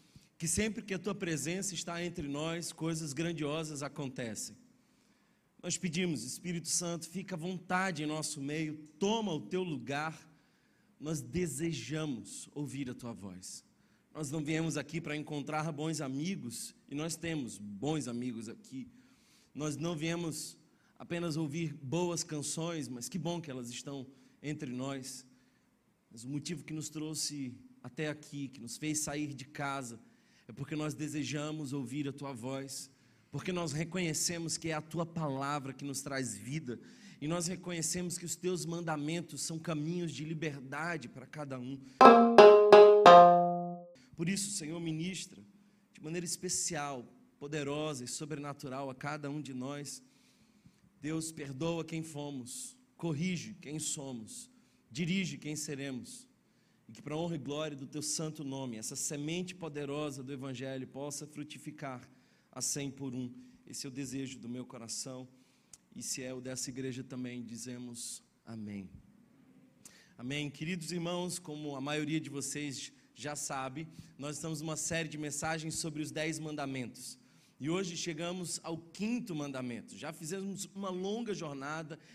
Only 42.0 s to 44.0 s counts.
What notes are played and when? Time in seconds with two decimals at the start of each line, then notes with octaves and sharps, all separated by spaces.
42.01 C4
42.05 A#3
42.38 G#3
42.72 G#3
43.06 F3